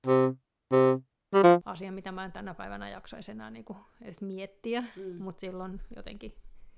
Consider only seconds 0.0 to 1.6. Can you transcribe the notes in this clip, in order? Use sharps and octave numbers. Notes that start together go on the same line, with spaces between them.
C3
C3
G3
F3